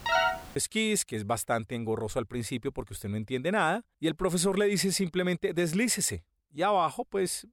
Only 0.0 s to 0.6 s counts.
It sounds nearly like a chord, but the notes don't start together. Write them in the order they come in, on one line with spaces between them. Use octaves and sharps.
A#5 E5 F6 F#5